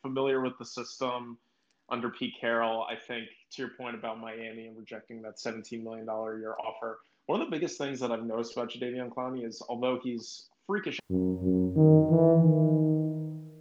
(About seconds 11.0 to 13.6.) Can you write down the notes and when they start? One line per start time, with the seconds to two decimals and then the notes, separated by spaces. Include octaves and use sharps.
11.10 F#2
11.43 F#2
11.76 D#3
12.10 E3
12.42 D#3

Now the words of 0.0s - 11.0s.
Familiar with the system under Pete Carroll. I think, to your point about Miami and rejecting that $17 million a year offer, one of the biggest things that I've noticed about Jadeveon Clowney is although he's freakish